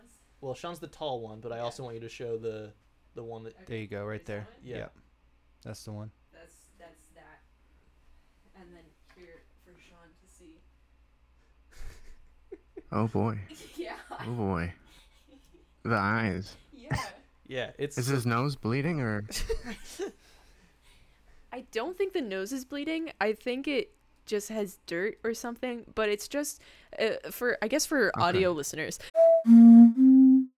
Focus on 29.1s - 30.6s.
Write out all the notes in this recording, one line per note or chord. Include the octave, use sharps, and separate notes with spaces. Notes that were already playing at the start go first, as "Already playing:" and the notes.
E5
A#3
C4